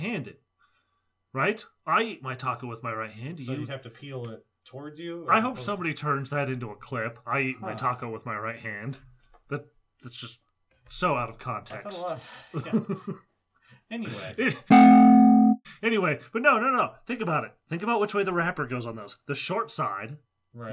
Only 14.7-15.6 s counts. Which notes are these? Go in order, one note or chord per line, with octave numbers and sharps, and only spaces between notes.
A3 C4 F#5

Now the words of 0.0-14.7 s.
handed. Right? I eat my taco with my right hand. So you? you'd have to peel it towards you. I hope opposed to- somebody turns that into a clip. I eat my taco with my right hand. That that's just so out of context. yeah. Anyway,